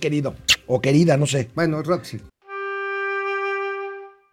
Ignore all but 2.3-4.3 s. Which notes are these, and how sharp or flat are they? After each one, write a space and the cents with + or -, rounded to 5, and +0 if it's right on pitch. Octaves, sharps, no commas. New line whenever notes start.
G4 +10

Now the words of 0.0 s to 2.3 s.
querido. O querida, no sé. Bueno, Roxy,